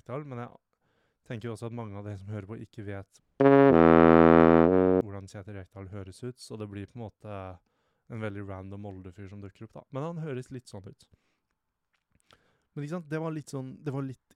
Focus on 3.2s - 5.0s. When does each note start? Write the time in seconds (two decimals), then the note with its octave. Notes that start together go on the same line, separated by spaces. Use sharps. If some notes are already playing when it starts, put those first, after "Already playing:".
3.40 C#3
3.72 E2
4.68 F#2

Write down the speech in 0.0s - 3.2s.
Rekdal, men jeg tenker også at mange av dere som hører på, ikke vet